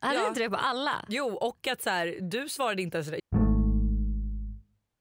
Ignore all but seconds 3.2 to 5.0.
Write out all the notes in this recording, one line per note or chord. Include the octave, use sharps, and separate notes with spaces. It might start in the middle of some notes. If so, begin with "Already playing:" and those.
G#1 G#2 A3